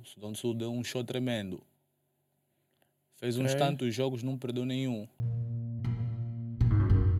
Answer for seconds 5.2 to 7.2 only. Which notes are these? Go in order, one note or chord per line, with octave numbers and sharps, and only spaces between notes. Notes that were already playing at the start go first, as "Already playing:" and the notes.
Already playing: A#2
A#2
A#2
G#2
F#2
F#2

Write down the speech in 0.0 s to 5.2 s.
O Sudão do Sul deu um show tremendo. Fez uns Ok. tantos jogos, não perdeu nenhum.